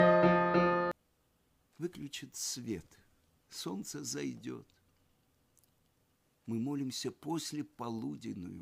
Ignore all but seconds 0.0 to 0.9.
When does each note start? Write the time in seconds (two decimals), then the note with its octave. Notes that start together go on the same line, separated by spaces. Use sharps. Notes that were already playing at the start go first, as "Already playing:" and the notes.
Already playing: F3 D#5
0.23 F3
0.54 F3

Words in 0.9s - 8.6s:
выключит свет, солнце зайдет, мы молимся после полуденную